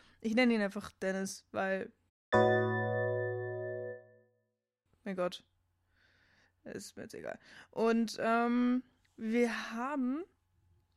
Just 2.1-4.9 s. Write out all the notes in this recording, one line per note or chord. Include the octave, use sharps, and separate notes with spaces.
A2 F#4 B4 C#5 D#5 A6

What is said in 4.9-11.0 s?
mein Gott, ist mir jetzt egal. Und ähm, wir haben